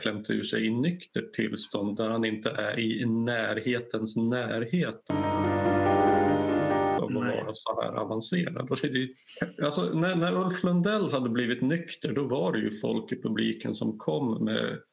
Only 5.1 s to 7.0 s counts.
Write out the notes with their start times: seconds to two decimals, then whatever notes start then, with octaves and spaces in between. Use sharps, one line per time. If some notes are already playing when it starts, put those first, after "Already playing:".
Already playing: G2 D3 G#3 D#4
5.23 D#4
5.33 G2
5.44 D4 F4
5.65 G2 D4 F4
5.86 D#4 G4
5.97 G#3
6.07 D4 F4
6.28 D3 D#4
6.49 D4 F4
6.59 D3
6.70 D#4 G4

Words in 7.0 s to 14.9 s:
av att Nej. vara så här avancerad. Och det alltså, när, när Ulf Lundell hade blivit nykter då var det ju folk i publiken som kom med